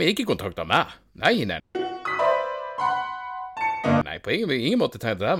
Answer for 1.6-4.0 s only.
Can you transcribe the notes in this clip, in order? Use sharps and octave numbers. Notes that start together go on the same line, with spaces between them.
F#4
D#6 B6
B4 C5 D5 E5 B5
F#5 B5 C6
A5 C#7
G2 D3 A#3 D4 D#5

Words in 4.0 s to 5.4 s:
nei, på ingen, ingen måte tenkte jeg